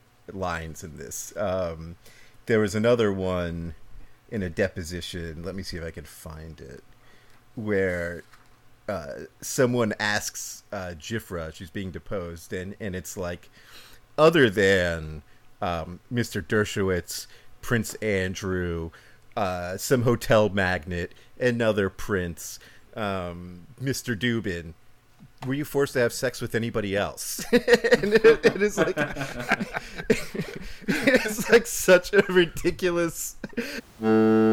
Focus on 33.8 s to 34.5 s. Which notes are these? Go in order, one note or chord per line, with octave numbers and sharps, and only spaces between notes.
A2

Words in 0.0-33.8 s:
lines in this. Um, there was another one in a deposition. Let me see if I can find it, where uh, someone asks uh, Giuffre, she's being deposed, and and it's like, other than um, Mr. Dershowitz, Prince Andrew, uh, some hotel magnate, another prince, um, Mr. Dubin were you forced to have sex with anybody else? and it, it is like it's like such a ridiculous